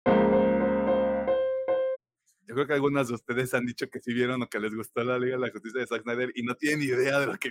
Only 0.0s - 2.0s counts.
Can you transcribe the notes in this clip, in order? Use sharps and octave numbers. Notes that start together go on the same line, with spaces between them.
C#2 C#3 F3 A#3 C5
C5
C5
C5
C5
C5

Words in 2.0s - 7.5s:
yo creo que algunas de ustedes han dicho que sí vieron o que les gustó la Liga de la Justicia de Zack Snyder y no tienen idea de lo que